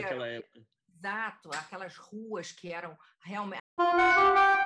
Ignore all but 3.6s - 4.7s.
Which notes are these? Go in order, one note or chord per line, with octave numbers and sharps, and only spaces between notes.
F4
F#5
G4
G5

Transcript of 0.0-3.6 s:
daquela época. Exato, aquelas ruas que eram realmente.